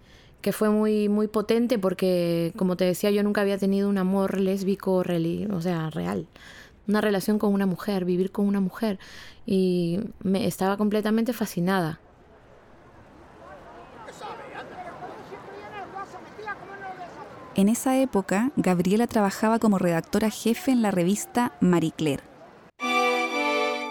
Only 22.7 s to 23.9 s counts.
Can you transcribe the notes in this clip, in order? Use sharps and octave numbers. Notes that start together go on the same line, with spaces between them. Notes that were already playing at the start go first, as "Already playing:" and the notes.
B3 E4 G4 D6
B3 D4 A4 D6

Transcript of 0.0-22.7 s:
que fue muy, muy potente porque, como te decía, yo nunca había tenido un amor lésbico, o sea, real. Una relación con una mujer, vivir con una mujer. Y me estaba completamente fascinada. En esa época, Gabriela trabajaba como redactora jefe en la revista Marie Claire.